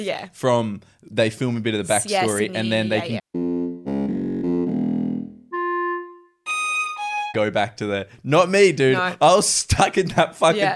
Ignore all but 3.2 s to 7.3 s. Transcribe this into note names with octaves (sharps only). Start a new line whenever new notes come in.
F2
C#2
F#1
F2
E1
F4
D#6
G#5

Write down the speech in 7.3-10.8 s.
go back to the. Not me, dude. No. I was stuck in that fucking Yeah.